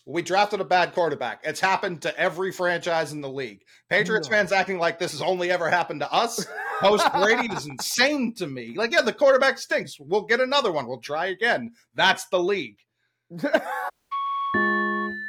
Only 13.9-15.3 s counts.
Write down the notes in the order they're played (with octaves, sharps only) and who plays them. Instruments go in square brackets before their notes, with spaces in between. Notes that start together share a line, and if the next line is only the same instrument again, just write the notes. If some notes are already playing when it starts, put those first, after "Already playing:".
[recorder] C#6
[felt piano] G#3 F4 [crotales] A6